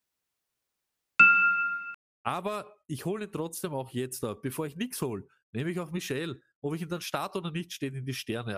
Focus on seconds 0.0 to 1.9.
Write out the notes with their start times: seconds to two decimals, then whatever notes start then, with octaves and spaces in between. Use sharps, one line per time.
1.19 F6 E7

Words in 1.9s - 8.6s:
Aber ich hole ihn trotzdem auch jetzt ab. Bevor ich nichts hole, nehme ich auch Michel. Ob ich ihn dann starte oder nicht, steht in die Sterne.